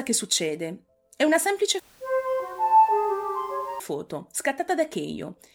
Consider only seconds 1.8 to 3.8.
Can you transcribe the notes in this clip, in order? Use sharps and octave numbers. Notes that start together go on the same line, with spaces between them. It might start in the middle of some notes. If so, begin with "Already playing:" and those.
C5
C6
F#4
A5
G#4
G4
C6
C#5
A#5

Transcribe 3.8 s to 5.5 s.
foto, scattata da Keio,